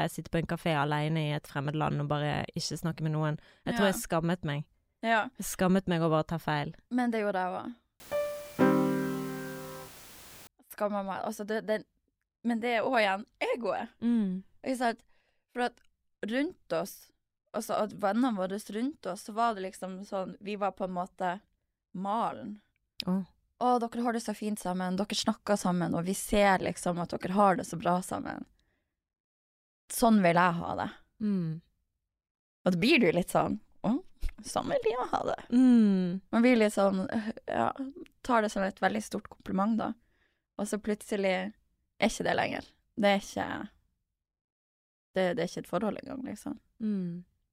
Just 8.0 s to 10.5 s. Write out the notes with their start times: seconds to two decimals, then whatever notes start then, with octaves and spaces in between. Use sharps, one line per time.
8.12 D5
8.59 D#3 G3 C4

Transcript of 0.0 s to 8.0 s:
sitte på en kafé alene i et fremmed land og bare ikke snakke med noen. Jeg tror Ja. jeg skammet meg. Ja, Jeg skammet meg over å ta feil. men det gjorde jeg òg.